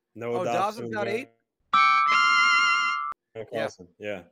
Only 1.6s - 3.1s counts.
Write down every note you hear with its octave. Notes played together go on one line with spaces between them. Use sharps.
G5 D6 E6 C#7
C6 F6